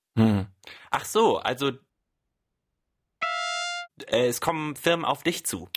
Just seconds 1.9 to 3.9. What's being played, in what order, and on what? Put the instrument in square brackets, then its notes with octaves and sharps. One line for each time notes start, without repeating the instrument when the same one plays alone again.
[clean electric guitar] E5 [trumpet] F5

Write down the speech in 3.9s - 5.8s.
äh, es kommen Firmen auf dich zu.